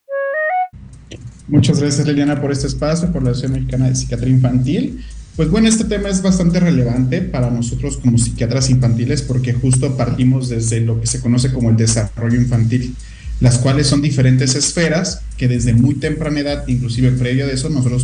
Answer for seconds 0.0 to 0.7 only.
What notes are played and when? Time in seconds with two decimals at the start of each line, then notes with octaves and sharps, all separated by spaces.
0.09 C#5
0.33 D#5
0.49 F#5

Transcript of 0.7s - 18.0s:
Muchas gracias Liliana por este espacio, por la Asociación Mexicana de Psiquiatría Infantil. Pues bueno, este tema es bastante relevante para nosotros como psiquiatras infantiles porque justo partimos desde lo que se conoce como el desarrollo infantil, las cuales son diferentes esferas que desde muy temprana edad, inclusive previo de eso, nosotros